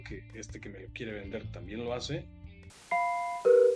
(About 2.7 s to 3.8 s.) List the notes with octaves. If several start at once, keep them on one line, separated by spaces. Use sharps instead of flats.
F5 B5 C7
G4 A#4 B4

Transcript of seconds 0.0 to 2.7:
que este que me lo quiere vender también lo hace,